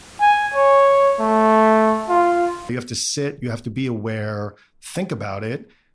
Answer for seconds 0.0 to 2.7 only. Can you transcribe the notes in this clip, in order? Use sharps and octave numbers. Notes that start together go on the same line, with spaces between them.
G#5
C#5
A3
F4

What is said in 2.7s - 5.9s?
You have to sit, you have to be aware, think about it,